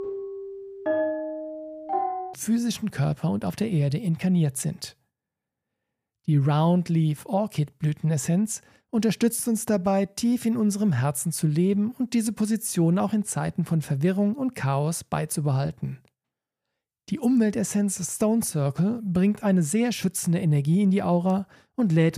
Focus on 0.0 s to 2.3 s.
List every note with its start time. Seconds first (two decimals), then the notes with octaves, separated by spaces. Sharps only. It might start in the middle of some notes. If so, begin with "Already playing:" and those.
Already playing: G4
0.86 D#4 D#5
1.89 G5
1.93 F#4 F#5